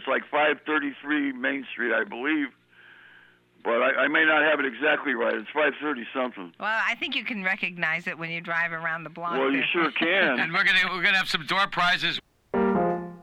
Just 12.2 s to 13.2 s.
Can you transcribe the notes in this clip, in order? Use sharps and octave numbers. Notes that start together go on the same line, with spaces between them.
G3 A#3
F3 G#3